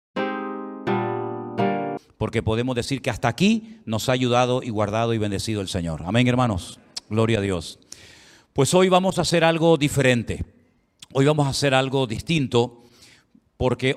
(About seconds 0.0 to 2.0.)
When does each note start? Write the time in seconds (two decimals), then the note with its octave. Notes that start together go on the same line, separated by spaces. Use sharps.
0.16 G#3 C4 D#4 G4
0.87 A#2 G3 B3 D4
1.58 D3 G3 A#3 C#4